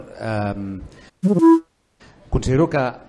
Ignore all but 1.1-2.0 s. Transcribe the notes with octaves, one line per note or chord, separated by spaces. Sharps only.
F#3
G#3
F3
E4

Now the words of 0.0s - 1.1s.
eh,